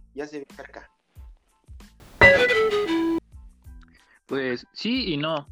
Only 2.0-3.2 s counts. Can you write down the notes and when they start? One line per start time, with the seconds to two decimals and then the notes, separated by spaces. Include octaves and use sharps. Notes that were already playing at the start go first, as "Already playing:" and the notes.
2.21 C#5 B6
2.38 B4
2.48 B4
2.54 A4
2.70 G#4
2.87 E4